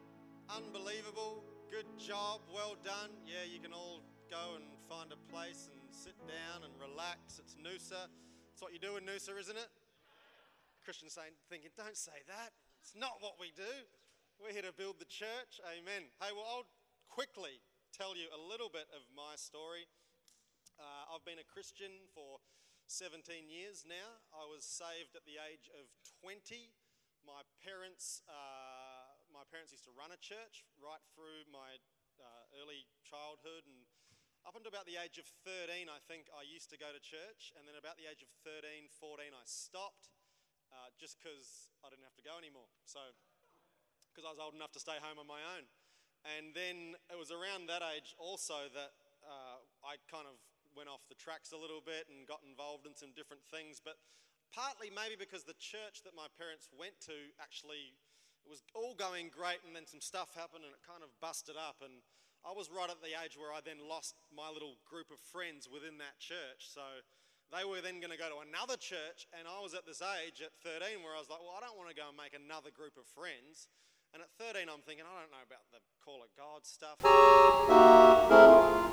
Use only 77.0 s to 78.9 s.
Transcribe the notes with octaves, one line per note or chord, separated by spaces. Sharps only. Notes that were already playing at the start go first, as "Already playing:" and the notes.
G4 G#4 C#5 G#5 A#5 E6
A#3 D#4 F#4 G4 E5
A3 C4 E4 G#4 A#4
F4